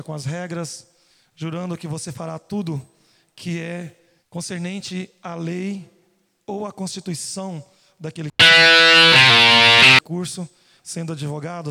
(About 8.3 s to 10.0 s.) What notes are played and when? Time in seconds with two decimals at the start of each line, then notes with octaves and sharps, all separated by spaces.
8.41 E3
9.12 C3
9.29 A#2
9.82 C3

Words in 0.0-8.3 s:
com as regras, jurando que você fará tudo que é concernente à lei ou à constituição daquele